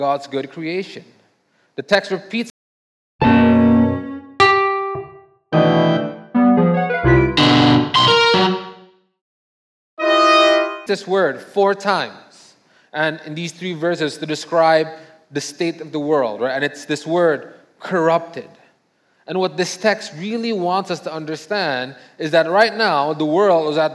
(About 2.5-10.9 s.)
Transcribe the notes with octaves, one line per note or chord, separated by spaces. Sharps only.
F#2 B2 A#3 C#4 A5
G4
B2 D#3 E3 A3 D4 B4 D#5 G5
G3 B3
F3 G#4
C#5 F#5
B4 F5
C2 C3 E4 F4 B4 B6
D7
B2 D3
B1 C6
A#4
F#3
E4 F4 G4 B4 D#5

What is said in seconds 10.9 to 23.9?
this word four times, and in these three verses to describe the state of the world, right? And it's this word corrupted. And what this text really wants us to understand is that right now the world is at